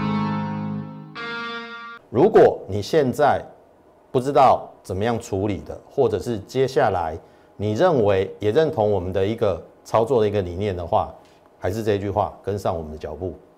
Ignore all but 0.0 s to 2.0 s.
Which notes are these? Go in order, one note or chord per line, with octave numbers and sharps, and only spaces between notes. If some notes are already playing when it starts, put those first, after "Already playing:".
Already playing: G#2 D#3 G#3 A3 C4
A#3